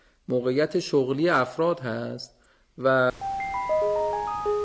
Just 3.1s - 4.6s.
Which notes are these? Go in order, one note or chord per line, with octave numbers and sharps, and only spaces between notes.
G5
C7
B5
D#5
G#4
A#5
G#5
D#6
G#4